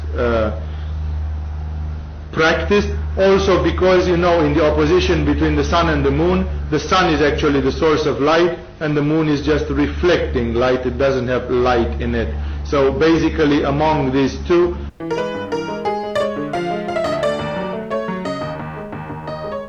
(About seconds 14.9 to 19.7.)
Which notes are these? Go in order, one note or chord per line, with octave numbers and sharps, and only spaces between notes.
E3
A#4
G#3 B4
G2
E3 A#4
G#3
G#3 G#4
G#3
D5
G#3 C#5
D3
F3 F5
G#3
F3 F5
E5
D2 D#5
E5
A3 D5
D#2
F#3
A3
A3 C#5
F#3
C#3 D#5
D#2
D#2
G#3
D#2
D#2
D#2 D#5
G#3
C#5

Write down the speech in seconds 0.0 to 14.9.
uh, practiced. Also because you know in the opposition between the sun and the moon the sun is actually the source of light and the moon is just reflecting light. It doesn't have light in it. So basically among these two